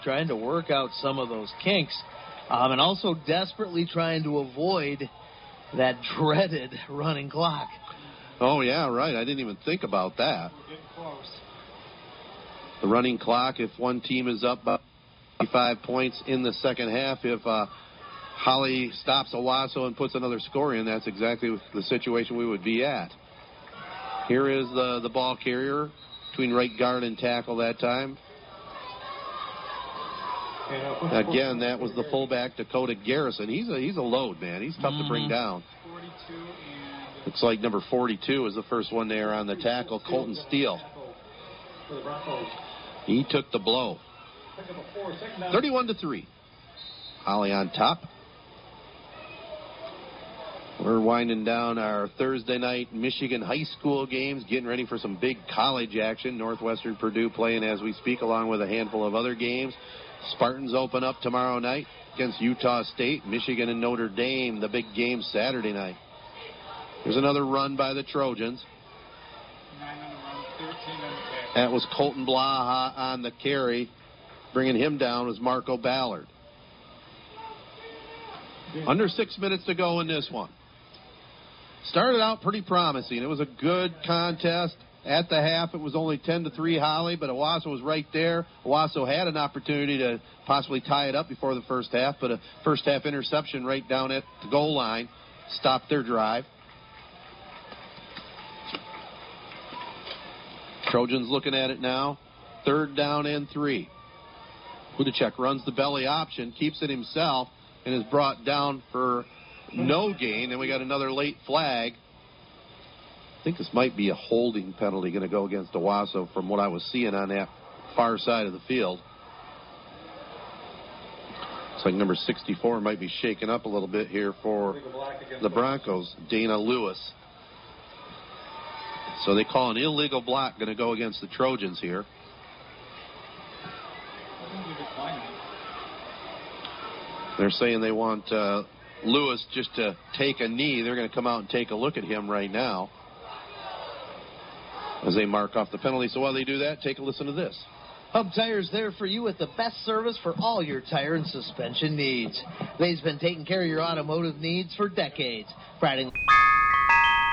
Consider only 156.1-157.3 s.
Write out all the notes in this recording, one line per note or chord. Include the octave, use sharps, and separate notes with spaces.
D#7
C#6 D#6 G#6 A6 C7 C#7
C#6 B6
A#5 G#6 B6 D#7 E7
G7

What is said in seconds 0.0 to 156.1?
trying to work out some of those kinks, um, and also desperately trying to avoid that dreaded running clock. Oh yeah, right. I didn't even think about that. The running clock. If one team is up by five points in the second half, if uh, Holly stops Owosso and puts another score in, that's exactly the situation we would be at. Here is the the ball carrier between right guard and tackle that time. Again, that was the fullback Dakota Garrison. He's a he's a load, man. He's tough to bring down. Looks like number 42 is the first one there on the tackle, Colton Steele. He took the blow. 31 to 3. Holly on top. We're winding down our Thursday night Michigan high school games, getting ready for some big college action. Northwestern Purdue playing as we speak, along with a handful of other games. Spartans open up tomorrow night against Utah State. Michigan and Notre Dame, the big game Saturday night. There's another run by the Trojans. That was Colton Blaha on the carry. Bringing him down was Marco Ballard. Under six minutes to go in this one. Started out pretty promising. It was a good contest. At the half, it was only 10 to 3 Holly, but Owosso was right there. Owosso had an opportunity to possibly tie it up before the first half, but a first half interception right down at the goal line stopped their drive. Trojans looking at it now. Third down and three. Hudacek runs the belly option, keeps it himself, and is brought down for no gain. And we got another late flag. I think this might be a holding penalty going to go against Owosso from what I was seeing on that far side of the field. Looks like number 64 might be shaken up a little bit here for the Broncos, Dana Lewis. So they call an illegal block going to go against the Trojans here. They're saying they want uh, Lewis just to take a knee. They're going to come out and take a look at him right now as they mark off the penalty. So while they do that, take a listen to this. Hub Tire's there for you with the best service for all your tire and suspension needs. They've been taking care of your automotive needs for decades, priding